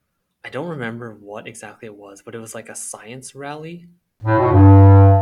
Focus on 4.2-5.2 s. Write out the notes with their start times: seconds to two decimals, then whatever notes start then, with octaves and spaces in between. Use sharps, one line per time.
4.24 A2
4.39 B2
4.53 G2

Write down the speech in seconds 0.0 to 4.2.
I don't remember what exactly it was, but it was like a science rally